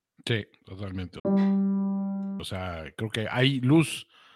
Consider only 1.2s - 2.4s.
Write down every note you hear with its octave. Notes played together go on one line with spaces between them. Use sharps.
G3